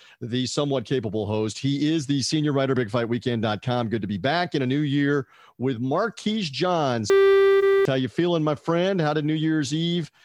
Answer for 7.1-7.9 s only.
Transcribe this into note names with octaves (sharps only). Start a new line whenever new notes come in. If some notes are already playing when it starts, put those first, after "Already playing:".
Already playing: G4
G4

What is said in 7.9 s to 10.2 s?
How you feeling, my friend? How did New Year's Eve